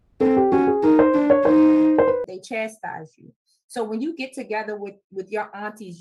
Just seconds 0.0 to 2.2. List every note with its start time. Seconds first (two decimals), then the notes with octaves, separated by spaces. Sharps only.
0.21 C4 A4
0.37 G4
0.52 C#4 F#4
0.67 G#4
0.83 D#4 A#4
0.99 C5
1.14 D4
1.30 C#5
1.45 D#4 C5
1.98 C5
2.08 B4